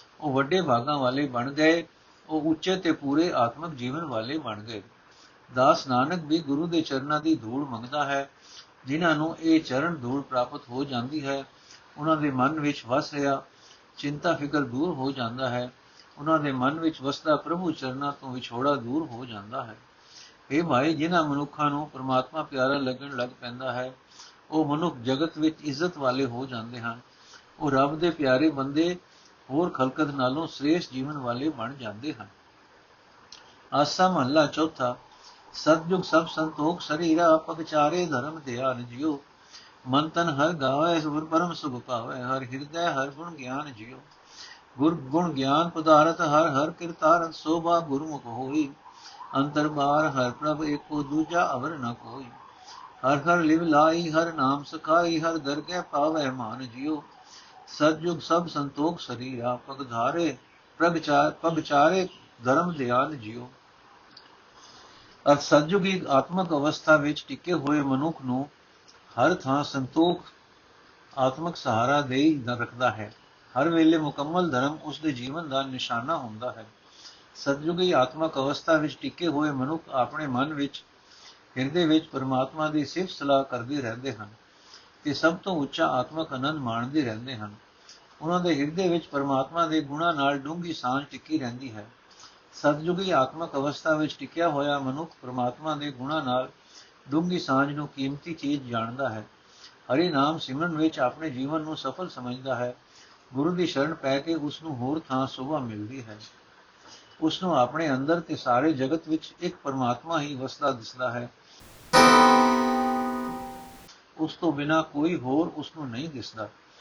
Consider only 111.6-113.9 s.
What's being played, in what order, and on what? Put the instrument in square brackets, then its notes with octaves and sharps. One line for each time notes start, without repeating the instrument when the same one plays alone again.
[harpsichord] B3 C4 D#4 E4 G4 A4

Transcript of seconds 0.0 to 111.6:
ਉਹ ਵੱਡੇ ਭਾਗਾਂ ਵਾਲੇ ਬਣ ਗਏ, ਉਹ ਉੱਚੇ ਤੇ ਪੂਰੇ ਆਤਮਿਕ ਜੀਵਨ ਵਾਲੇ ਬਣ ਗਏ। ਦਾਸ ਨਾਨਕ ਵੀ ਗੁਰੂ ਦੇ ਚਰਨਾਂ ਦੀ ਧੂੜ ਮੰਗਦਾ ਹੈ, ਜਿਨ੍ਹਾਂ ਨੂੰ ਇਹ ਚਰਨ ਧੂੜ ਪ੍ਰਾਪਤ ਹੋ ਜਾਂਦੀ ਹੈ, ਉਹਨਾਂ ਦੇ ਮਨ ਵਿੱਚ ਵਸ ਰਿਹਾ, ਚਿੰਤਾ ਫਿਕਰ ਦੂਰ ਹੋ ਜਾਂਦਾ ਹੈ, ਉਹਨਾਂ ਦੇ ਮਨ ਵਿੱਚ ਵਸਦਾ ਪ੍ਰਭੂ ਚਰਨਾਂ ਤੋਂ ਵਿਛੋੜਾ ਦੂਰ ਹੋ ਜਾਂਦਾ ਹੈ। ਇਹ ਭਾਈ, ਜਿਨ੍ਹਾਂ ਮਨੁੱਖਾਂ ਨੂੰ ਪ੍ਰਮਾਤਮਾ ਪਿਆਰਾ ਲੱਗਣ ਲੱਗ ਪੈਂਦਾ ਹੈ, ਉਹ ਮਨੁੱਖ ਜਗਤ ਵਿੱਚ ਇੱਜ਼ਤ ਵਾਲੇ ਹੋ ਜਾਂਦੇ ਹਨ। ਉਹ ਰੱਬ ਦੇ ਪਿਆਰੇ ਬੰਦੇ ਹੋਰ ਖਲਕਤ ਨਾਲੋਂ ਸ੍ਰੇਸ਼ਟ ਜੀਵਨ ਵਾਲੇ ਬਣ ਜਾਂਦੇ ਹਨ। ਆਸਾ ਮਹੱਲਾ ਚੌਥਾ ਸਤਜੁਗ ਸਭ ਸੰਤੋਖ ਸਰੀਰਾ ਪਗਚਾਰੇ ਧਰਮ ਧਿਆਨ ਜਿਉ। ਮਨ ਤਨ ਹਰ ਗਾਵੇ ਸੁਰ ਪਰਮ ਸੁਖ ਪਾਵੇ, ਹਰ ਹਿਰਦੈ, ਹਰ ਗੁਣ ਗਿਆਨ ਜਿਉ। ਗੁਰ ਗੁਣ ਗਿਆਨ ਪਦਾਰਥ ਹਰ ਹਰ ਕਿਰਤਾਰ ਸੋਭਾ ਗੁਰਮੁਖ ਹੋਈ। ਅੰਤਰ ਬਾਰ ਹਰ ਪ੍ਰਭ ਏਕੋ ਦੂਜਾ ਅਵਰ ਨ ਕੋਈ। ਹਰ ਹਰ ਲਿਵ ਲਾਈ, ਹਰ ਨਾਮ ਸਖਾਈ, ਹਰ ਦਰਗਹਿ ਪਾਵੇ ਮਾਨ ਜਿਉ। ਸਤਜੁਗ ਸਭ ਸੰਤੋਖ ਸਰੀਰਾ, ਪਗ ਧਾਰੇ ਪ੍ਰਗਚਾਰ ਪਗਚਾਰੇ ਧਰਮ ਧਿਆਨ ਜਿਉ। ਅਰ ਸਤਜੁਗੀ ਆਤਮਕ ਅਵਸਥਾ ਵਿੱਚ ਟਿਕੇ ਹੋਏ ਮਨੁੱਖ ਨੂੰ ਹਰ ਥਾਂ ਸੰਤੋਖ, ਆਤਮਕ ਸਹਾਰਾ ਦੇ ਹੀ ਰੱਖਦਾ ਹੈ। ਹਰ ਵੇਲੇ ਮੁਕੰਮਲ ਧਰਮ ਉਸ ਦੇ ਜੀਵਨ ਦਾ ਨਿਸ਼ਾਨਾ ਹੁੰਦਾ ਹੈ। ਸਤਜੁਗੀ ਆਤਮਕ ਅਵਸਥਾ ਵਿੱਚ ਟਿਕੇ ਹੋਏ ਮਨੁੱਖ ਆਪਣੇ ਮਨ ਵਿੱਚ, ਹਿਰਦੇ ਵਿੱਚ ਪਰਮਾਤਮਾ ਦੀ ਸਿਫਤ ਸਲਾਹ ਕਰਦੇ ਰਹਿੰਦੇ ਹਨ। ਤੇ ਸਭ ਤੋਂ ਉੱਚਾ ਆਤਮਕ ਆਨੰਦ ਮਾਣਦੇ ਰਹਿੰਦੇ ਹਨ। ਉਹਨਾਂ ਦੇ ਹਿਰਦੇ ਵਿੱਚ ਪਰਮਾਤਮਾ ਦੇ ਗੁਣਾਂ ਨਾਲ ਡੂੰਗੀ ਸਾਂਝ ਟਿੱਕੀ ਰਹਿੰਦੀ ਹੈ। ਸਤਜੁਗੀ ਆਤਮਕ ਅਵਸਥਾ ਵਿੱਚ ਟਿਕਿਆ ਹੋਇਆ ਮਨੁੱਖ ਪਰਮਾਤਮਾ ਦੇ ਗੁਣਾਂ ਨਾਲ ਡੂੰਗੀ ਸਾਂਝ ਨੂੰ ਕੀਮਤੀ ਚੀਜ਼ ਜਾਣਦਾ ਹੈ। ਹਰੀ ਨਾਮ ਸਿਮਰਨ ਵਿੱਚ ਆਪਣੇ ਜੀਵਨ ਨੂੰ ਸਫਲ ਸਮਝਦਾ ਹੈ। ਗੁਰੂ ਦੀ ਸ਼ਰਨ ਪੈ ਕੇ ਉਸ ਨੂੰ ਹੋਰ ਥਾਂ ਸੁਭਾ ਮਿਲਦੀ ਹੈ। ਉਸ ਨੂੰ ਆਪਣੇ ਅੰਦਰ ਤੇ ਸਾਰੇ ਜਗਤ ਵਿੱਚ ਇੱਕ ਪਰਮਾਤਮਾ ਹੀ ਵਸਦਾ ਦਿਸਦਾ ਹੈ।